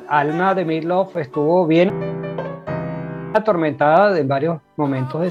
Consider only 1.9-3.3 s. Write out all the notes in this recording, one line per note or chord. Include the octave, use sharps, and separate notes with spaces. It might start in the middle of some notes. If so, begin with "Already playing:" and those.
Already playing: C#2 C3 E3 G3
D5
D5
C5
C#5
C#2 C3 E3 G3 D#5